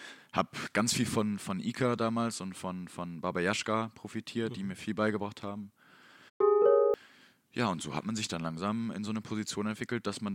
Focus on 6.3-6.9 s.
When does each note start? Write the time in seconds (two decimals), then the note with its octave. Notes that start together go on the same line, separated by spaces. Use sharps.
6.40 G4 G#4
6.62 A#4 C#5